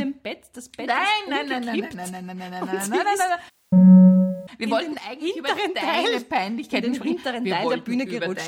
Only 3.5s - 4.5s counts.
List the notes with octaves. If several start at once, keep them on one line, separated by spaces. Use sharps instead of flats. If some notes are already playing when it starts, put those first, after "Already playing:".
F#3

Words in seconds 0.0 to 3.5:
einem Bett, das Bett Nein, ist nein, nein, nein, nein, nein, nein, nein, nein, nein, sie nein, nein, nein.